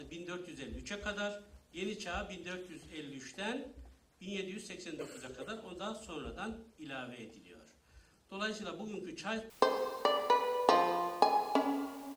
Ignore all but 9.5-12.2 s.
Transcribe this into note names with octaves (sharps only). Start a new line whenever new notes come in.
C5
D5
B4
F3
G#5
C#4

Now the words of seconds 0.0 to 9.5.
1453'e kadar, yeni çağ 1453'ten 1789'a kadar ondan sonradan ilave ediliyor. Dolayısıyla bugünkü çağ,